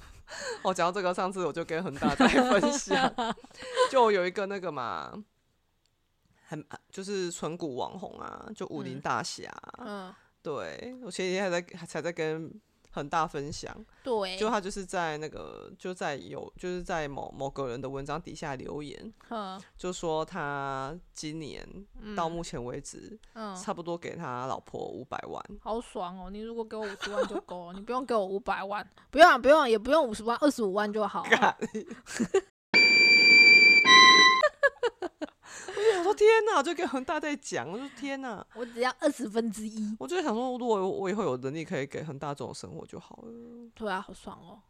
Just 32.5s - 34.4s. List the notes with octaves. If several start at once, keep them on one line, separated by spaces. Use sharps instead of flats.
D7
C6 B6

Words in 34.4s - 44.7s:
我想说天哪，我就跟恒大在讲，我说天哪，我只要二十分之一。我就在想说，如果我以后有能力可以给恒大这种生活就好了。对啊，好爽哦！